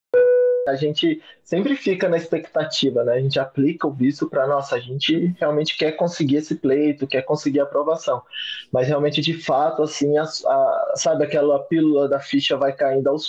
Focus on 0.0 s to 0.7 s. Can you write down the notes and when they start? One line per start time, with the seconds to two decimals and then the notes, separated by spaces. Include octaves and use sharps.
0.14 B4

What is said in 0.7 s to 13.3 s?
A gente sempre fica na expectativa, né? A gente aplica o visto para nossa, a gente realmente quer conseguir esse pleito, quer conseguir a aprovação. Mas realmente, de fato, assim, a, a, sabe aquela pílula da ficha vai caindo aos